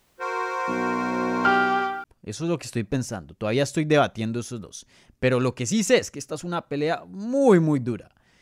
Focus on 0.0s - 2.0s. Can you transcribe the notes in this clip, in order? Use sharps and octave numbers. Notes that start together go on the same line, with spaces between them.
F#4 A#4 C5
B1
G4 F6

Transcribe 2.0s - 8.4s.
Eso es lo que estoy pensando. Todavía estoy debatiendo esos dos. Pero lo que sí sé es que esta es una pelea muy, muy dura.